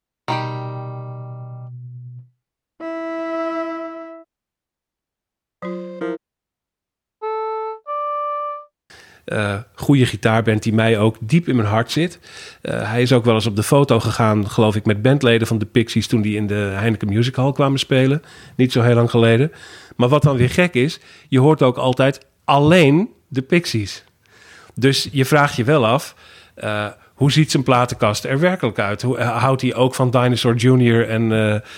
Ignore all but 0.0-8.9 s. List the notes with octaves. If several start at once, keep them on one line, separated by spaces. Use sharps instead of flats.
B2 D#3 G3 G4
E4 E5
F#3 F4 C5
F3 E4 A#4
A4
D5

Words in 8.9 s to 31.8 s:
uh, goede gitaarband die mij ook diep in mijn hart zit. Uh, hij is ook wel eens op de foto gegaan, geloof ik, met bandleden van de Pixies toen die in de Heineken Music Hall kwamen spelen. Niet zo heel lang geleden. Maar wat dan weer gek is, je hoort ook altijd alleen de Pixies. Dus je vraagt je wel af, uh, hoe ziet zijn platenkast er werkelijk uit? Hoe, uh, houdt hij ook van Dinosaur Jr. en uh,